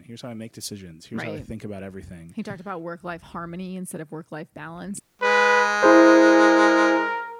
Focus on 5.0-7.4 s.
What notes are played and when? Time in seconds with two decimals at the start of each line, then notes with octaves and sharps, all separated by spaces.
5.22 G#3 B4
5.83 E4 G#4 A#4 C5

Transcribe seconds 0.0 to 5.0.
Here's how I make decisions. Here's how I think about everything. He talked about work life harmony instead of work life balance.